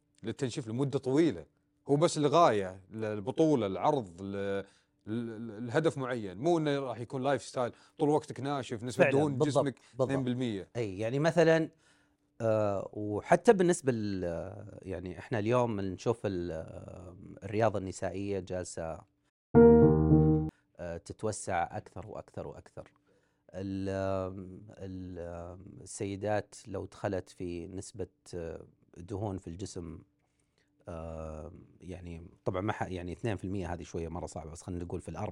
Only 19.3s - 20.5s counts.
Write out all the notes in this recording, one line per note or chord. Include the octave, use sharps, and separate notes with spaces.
D#2 A#3 A#4
D#2
D#3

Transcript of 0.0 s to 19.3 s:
للتنشيف لمدة طويلة هو بس لغاية البطوله العرض الهدف معين مو إنه راح يكون lifestyle طول وقتك ناشف نسبة دهون جسمك بالضبط. 2% أي يعني مثلا آه وحتى بالنسبة يعني إحنا اليوم نشوف ال- آه، الرياضة النسائية جالسة